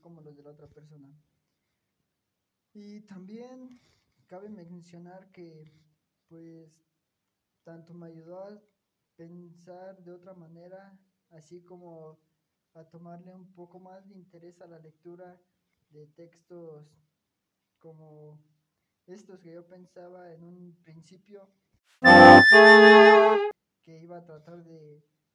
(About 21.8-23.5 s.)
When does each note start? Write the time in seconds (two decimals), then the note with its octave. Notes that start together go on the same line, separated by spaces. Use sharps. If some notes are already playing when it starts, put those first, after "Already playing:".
22.05 G2 F3 C4 A6
22.52 A3 G#4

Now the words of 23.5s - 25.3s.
que iba a tratar de